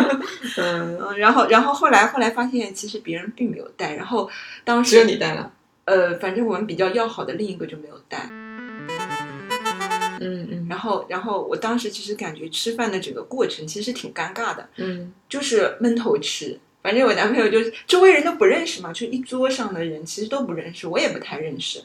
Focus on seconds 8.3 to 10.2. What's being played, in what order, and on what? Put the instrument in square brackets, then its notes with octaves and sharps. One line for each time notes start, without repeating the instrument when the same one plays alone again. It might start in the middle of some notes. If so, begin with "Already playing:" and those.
Already playing: [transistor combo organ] A3
B3
A3
D3
[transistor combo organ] E3 [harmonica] B4
[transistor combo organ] F#3 [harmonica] A4
[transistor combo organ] D3 [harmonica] A4
[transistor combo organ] D3
C#3
G3
[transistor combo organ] A3 [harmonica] B4
[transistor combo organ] A3
[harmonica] A4
[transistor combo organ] F#3
[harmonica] G4
A4
A4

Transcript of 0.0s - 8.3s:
嗯，嗯，然后然后后来后来发现，其实别人并没有带。然后当时只有你带了，呃，反正我们比较要好的另一个就没有带。